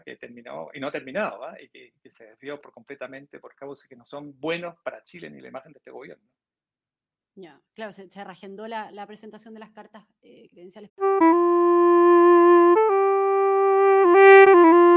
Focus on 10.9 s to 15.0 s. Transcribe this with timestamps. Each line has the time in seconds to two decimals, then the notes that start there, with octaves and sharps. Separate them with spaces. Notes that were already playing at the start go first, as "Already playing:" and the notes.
11.00 G4
11.21 E4
11.32 F4
12.75 A4
12.89 G4
14.05 F4
14.14 G4
14.46 G4
14.54 F4
14.64 E4
14.72 F4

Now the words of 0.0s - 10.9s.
que terminó, y no terminado, ¿ah? y que, que, se desvió por completamente por causas que no son buenos para Chile ni la imagen de este gobierno. Ya, claro, se, se la, presentación de las cartas eh, credenciales